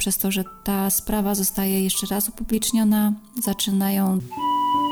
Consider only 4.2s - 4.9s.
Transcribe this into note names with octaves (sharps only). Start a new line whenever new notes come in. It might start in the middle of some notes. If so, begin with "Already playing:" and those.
Already playing: B2
A5
D4 B5
D4